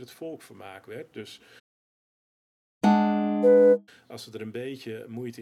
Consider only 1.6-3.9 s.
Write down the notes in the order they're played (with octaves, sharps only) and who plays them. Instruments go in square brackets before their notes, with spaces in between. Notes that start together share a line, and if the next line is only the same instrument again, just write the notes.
[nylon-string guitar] G#3 D4 F#5
[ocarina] B4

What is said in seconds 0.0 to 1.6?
het volk vermaak werd. Dus